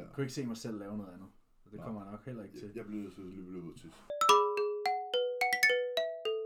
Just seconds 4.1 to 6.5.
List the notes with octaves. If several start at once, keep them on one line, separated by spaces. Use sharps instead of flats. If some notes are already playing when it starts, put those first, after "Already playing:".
Already playing: D5
E6
G#4 B5 D6
G#4
F#5
B4
F#5 C#7
B6
A6 C#7
B4
E5
A4